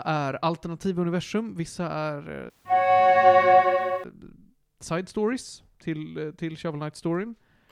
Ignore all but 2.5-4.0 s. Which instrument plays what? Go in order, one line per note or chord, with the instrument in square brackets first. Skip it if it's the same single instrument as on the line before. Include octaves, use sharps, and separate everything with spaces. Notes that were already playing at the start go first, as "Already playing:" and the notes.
[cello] F#4 C#5 [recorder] F#5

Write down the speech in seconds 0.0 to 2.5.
är alternativa universum, vissa är